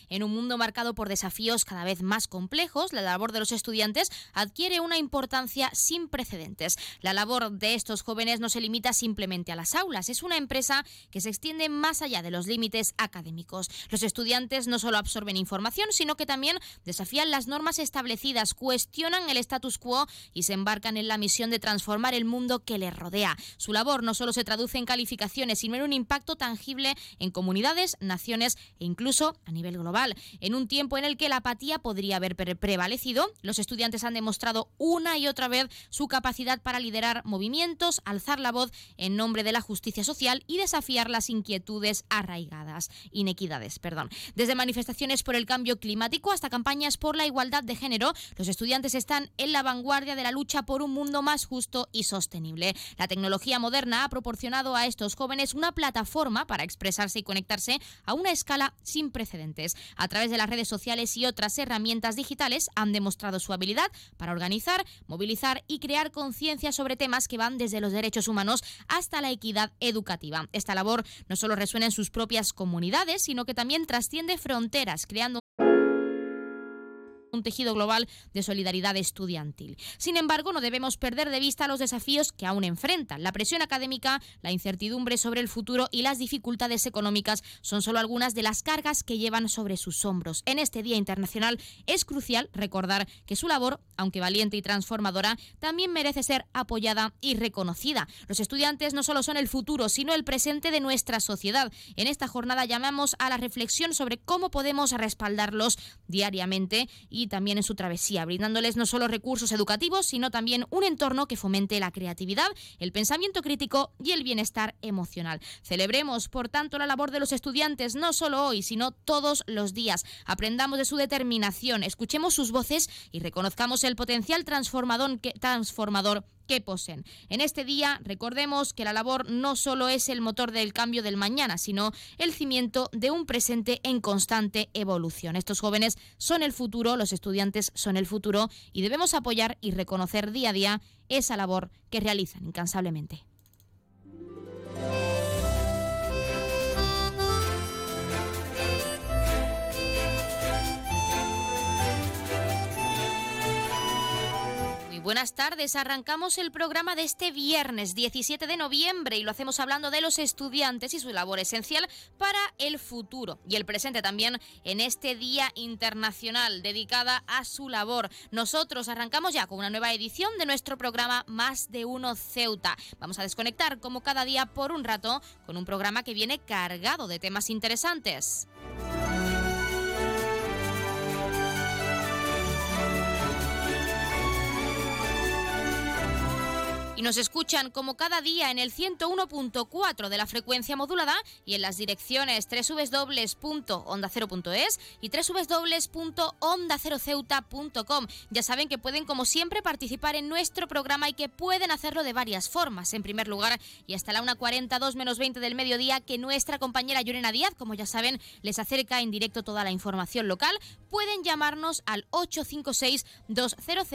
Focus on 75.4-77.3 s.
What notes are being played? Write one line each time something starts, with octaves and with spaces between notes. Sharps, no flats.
A#3 C#4 F4 G#4 A4 B4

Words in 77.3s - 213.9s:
un tejido global de solidaridad estudiantil. Sin embargo, no debemos perder de vista los desafíos que aún enfrentan. La presión académica, la incertidumbre sobre el futuro y las dificultades económicas son solo algunas de las cargas que llevan sobre sus hombros. En este Día Internacional es crucial recordar que su labor, aunque valiente y transformadora, también merece ser apoyada y reconocida. Los estudiantes no solo son el futuro, sino el presente de nuestra sociedad. En esta jornada llamamos a la reflexión sobre cómo podemos respaldarlos diariamente y también en su travesía, brindándoles no solo recursos educativos, sino también un entorno que fomente la creatividad, el pensamiento crítico y el bienestar emocional. Celebremos, por tanto, la labor de los estudiantes no solo hoy, sino todos los días. Aprendamos de su determinación, escuchemos sus voces y reconozcamos el potencial transformador que, transformador poseen. En este día recordemos que la labor no solo es el motor del cambio del mañana, sino el cimiento de un presente en constante evolución. Estos jóvenes son el futuro, los estudiantes son el futuro y debemos apoyar y reconocer día a día esa labor que realizan incansablemente. Buenas tardes. Arrancamos el programa de este viernes 17 de noviembre y lo hacemos hablando de los estudiantes y su labor esencial para el futuro y el presente también en este Día Internacional dedicada a su labor. Nosotros arrancamos ya con una nueva edición de nuestro programa Más de Uno Ceuta. Vamos a desconectar como cada día por un rato con un programa que viene cargado de temas interesantes. Nos escuchan como cada día en el 101.4 de la frecuencia modulada y en las direcciones www.ondacero.es y www.ondaceroceuta.com. Ya saben que pueden como siempre participar en nuestro programa y que pueden hacerlo de varias formas. En primer lugar, y hasta la 1.42 menos 20 del mediodía, que nuestra compañera Llorena Díaz, como ya saben, les acerca en directo toda la información local, pueden llamarnos al 856 200